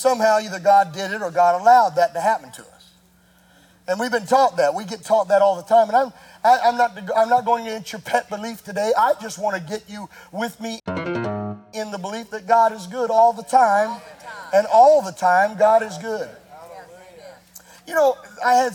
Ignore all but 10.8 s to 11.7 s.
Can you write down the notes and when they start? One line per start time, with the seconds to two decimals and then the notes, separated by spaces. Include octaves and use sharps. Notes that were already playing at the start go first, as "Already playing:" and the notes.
10.88 F#2
10.97 E3
11.06 F3
11.15 A#2
11.24 G#2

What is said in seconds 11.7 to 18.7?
in the belief that God is good all the time. All the time. And all the time, God is good. You know, I had